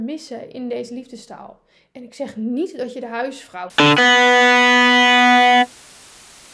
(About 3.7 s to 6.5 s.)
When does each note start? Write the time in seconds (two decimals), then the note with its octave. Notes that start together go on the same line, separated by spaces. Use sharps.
3.80 D3
3.98 B3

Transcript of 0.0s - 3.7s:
missen in deze liefdestaal. En ik zeg niet dat je de huisvrouw